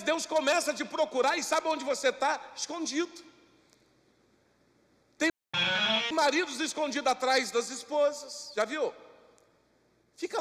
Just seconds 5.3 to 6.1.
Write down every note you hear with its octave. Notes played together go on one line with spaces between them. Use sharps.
F3
F#3
G#3
A3
A#3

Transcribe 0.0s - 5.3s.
Deus começa a te procurar e sabe onde você está? Escondido. Tem